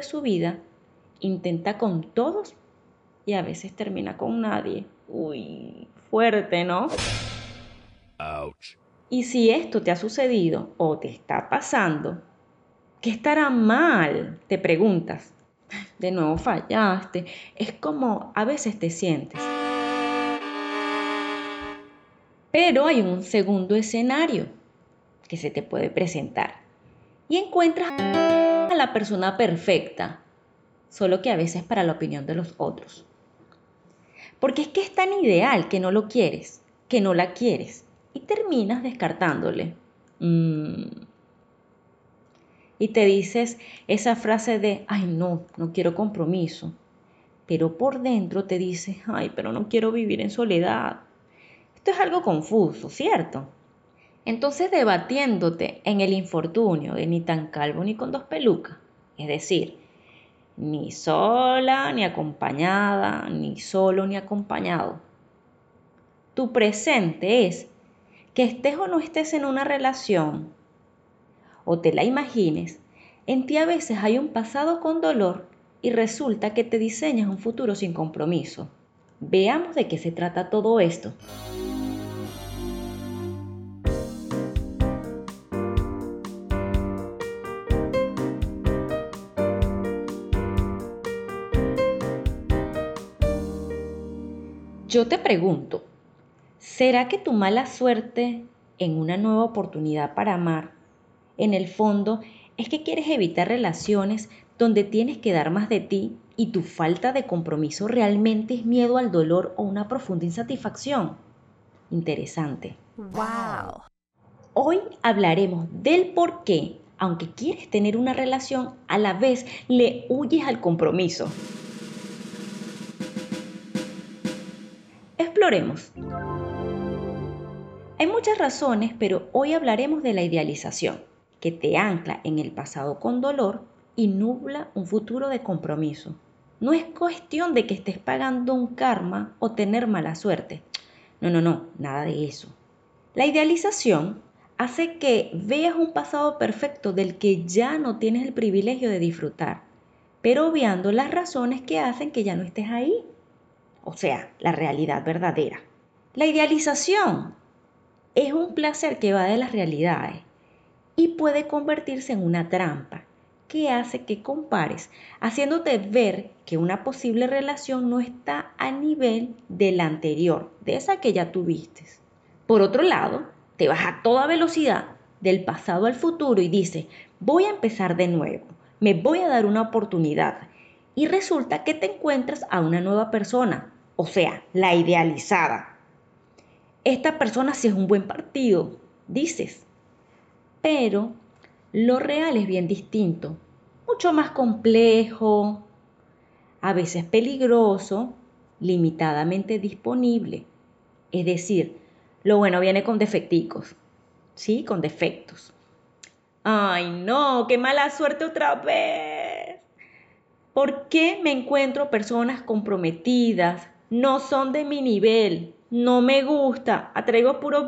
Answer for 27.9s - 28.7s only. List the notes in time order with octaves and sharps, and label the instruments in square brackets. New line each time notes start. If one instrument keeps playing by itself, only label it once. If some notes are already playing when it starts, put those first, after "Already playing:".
Already playing: [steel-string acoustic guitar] C#4
G3
E4
G3